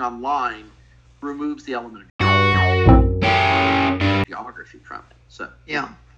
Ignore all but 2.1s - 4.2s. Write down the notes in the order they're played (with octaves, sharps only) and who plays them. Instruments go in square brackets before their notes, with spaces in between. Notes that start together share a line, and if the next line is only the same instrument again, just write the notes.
[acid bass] G2 [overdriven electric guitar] F#4
[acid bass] F#2
[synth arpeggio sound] A#1 A2 C4
[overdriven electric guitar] C#4 G4
G2 D4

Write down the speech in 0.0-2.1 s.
online removes the element of